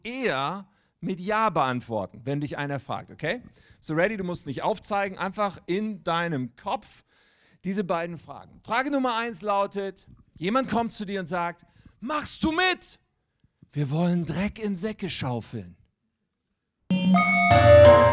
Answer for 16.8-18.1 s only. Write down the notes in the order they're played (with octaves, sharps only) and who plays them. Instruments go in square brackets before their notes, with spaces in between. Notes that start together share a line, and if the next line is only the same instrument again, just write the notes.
[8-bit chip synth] F#3
F5 D#6 C#7
[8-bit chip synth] F2 A2 [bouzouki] D4 D5
[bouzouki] A#3 C4 G#4